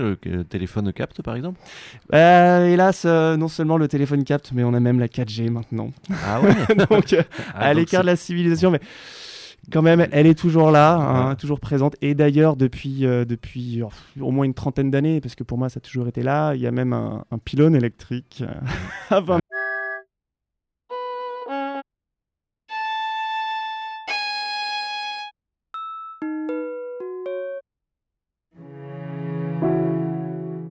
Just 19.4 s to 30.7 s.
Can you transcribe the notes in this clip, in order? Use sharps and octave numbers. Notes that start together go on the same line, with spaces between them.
G4 E5 G#6
B4
C#4
A5
G#5
E6
D#4
B4
F#4
C#5
C#3 E3
E4 F#4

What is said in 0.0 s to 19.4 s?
le euh, téléphone capte par exemple. Euh, hélas, euh, non seulement le téléphone capte, mais on a même la 4G maintenant. Ah ouais donc, Ah, à l'écart de la civilisation, mais quand même, elle est toujours là, hein, Ouais. toujours présente. Et d'ailleurs, depuis, euh, depuis euh, au moins une trentaine d'années, parce que pour moi, ça a toujours été là, il y a même un, un pylône électrique euh, à 20 Ouais.